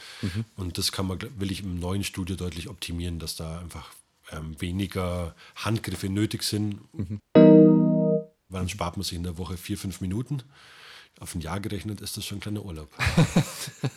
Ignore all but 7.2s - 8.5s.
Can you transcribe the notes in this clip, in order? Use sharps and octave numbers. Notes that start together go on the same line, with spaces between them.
E3 G3 B3 D#4 A#4 D#5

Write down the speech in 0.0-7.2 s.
Mhm. Und das kann man, will ich im neuen Studio deutlich optimieren, dass da einfach ähm, weniger Handgriffe nötig sind, mhm.